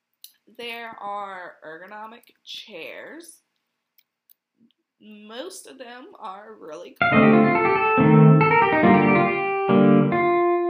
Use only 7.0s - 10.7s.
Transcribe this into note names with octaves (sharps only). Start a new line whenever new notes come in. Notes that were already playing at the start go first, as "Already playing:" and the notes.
F5
D3 A3 C4 D#5
G4
F4
F4
A4
G4
A4
D#3 A3 C4
A4
A#4
G4
D#4
D3 G3 A#3 F4
G4
G4
F4
G4
D3 G3 A#3
F4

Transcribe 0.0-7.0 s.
there are ergonomic chairs. Most of them are really